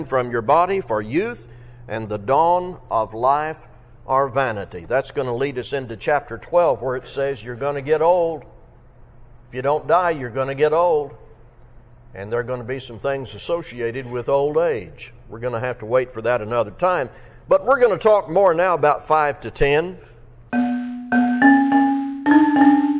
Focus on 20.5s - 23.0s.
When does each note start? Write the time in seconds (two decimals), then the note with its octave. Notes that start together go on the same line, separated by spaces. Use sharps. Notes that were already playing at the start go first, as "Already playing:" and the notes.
20.53 B3
21.12 B3
21.42 C#4
21.72 C#4
22.26 D4
22.31 D#4
22.56 C#4
22.61 D4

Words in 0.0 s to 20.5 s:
from your body, for youth and the dawn of life are vanity. That's going to lead us into chapter 12, where it says you're going to get old. If you don't die, you're going to get old. And there are going to be some things associated with old age. We're going to have to wait for that another time. But we're going to talk more now about 5 to 10